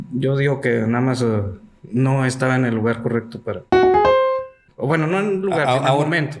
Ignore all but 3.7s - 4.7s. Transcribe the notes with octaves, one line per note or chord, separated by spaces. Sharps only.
F#4
F#4
G#4
C5